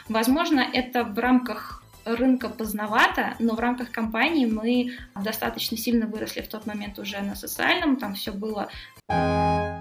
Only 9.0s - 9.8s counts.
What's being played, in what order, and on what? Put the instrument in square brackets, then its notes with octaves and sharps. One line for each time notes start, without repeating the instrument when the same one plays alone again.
[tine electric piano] F2 E3 C4 [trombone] G#3 [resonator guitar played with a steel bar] G5 [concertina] G#5